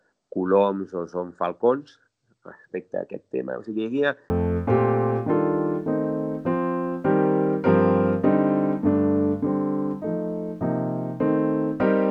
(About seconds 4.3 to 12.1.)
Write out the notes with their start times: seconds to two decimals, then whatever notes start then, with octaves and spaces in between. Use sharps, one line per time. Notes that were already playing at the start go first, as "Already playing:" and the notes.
Already playing: F2 A3
4.67 A#2 A3 C4 G4
5.26 D#3 G3 D4 F4 A4
5.86 D#3 A3 C4 D#4
6.45 F3 C4 F4
7.04 D#3 G3 C4 G4 A#4
7.64 G2 F3 C4 G4 A#4
8.23 D3 G3 C4 D#4
8.83 G2 D3 A3 D4
9.42 D3 G3 C4
10.02 F3 A3 D#4
10.61 C3 F3 A#3 D#4
11.20 D#3 A3 C4 D#4
11.80 G3 C4 D#4 G4 A#4